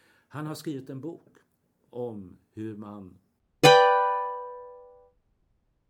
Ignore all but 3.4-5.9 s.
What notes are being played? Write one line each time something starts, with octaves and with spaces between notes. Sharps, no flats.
B4 D5 G5 B5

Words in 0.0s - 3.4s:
Han har skrivit en bok om hur man